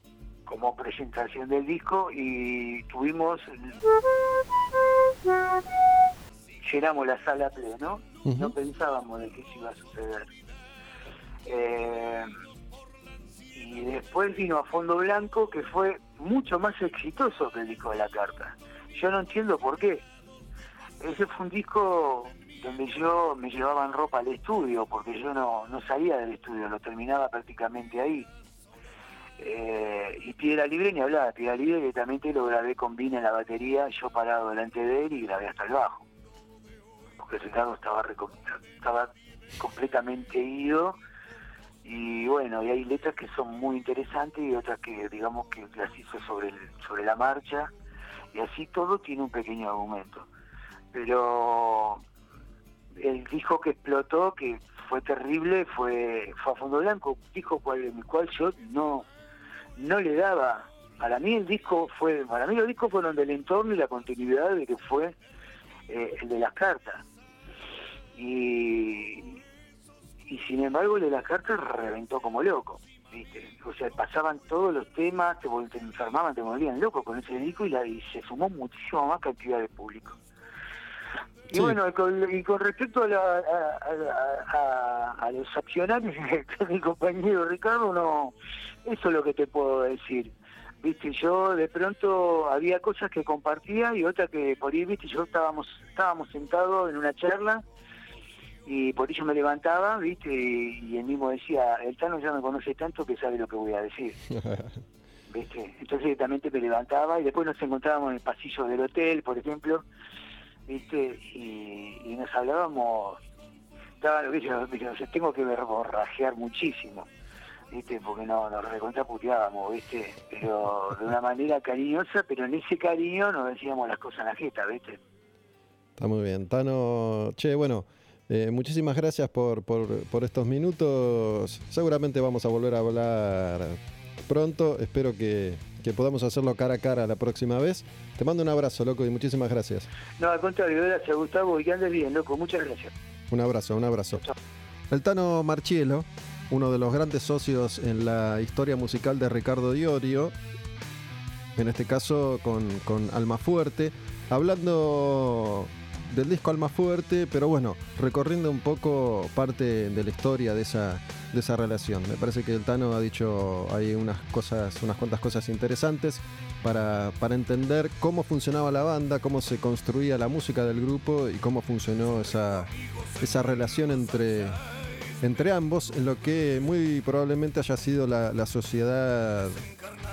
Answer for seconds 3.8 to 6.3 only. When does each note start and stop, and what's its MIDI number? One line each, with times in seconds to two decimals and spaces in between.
3.84 3.97 69
4.03 4.41 72
4.50 4.65 83
4.71 5.07 72
5.25 5.58 66
5.65 6.07 78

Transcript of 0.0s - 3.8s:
como presentación del disco, y tuvimos,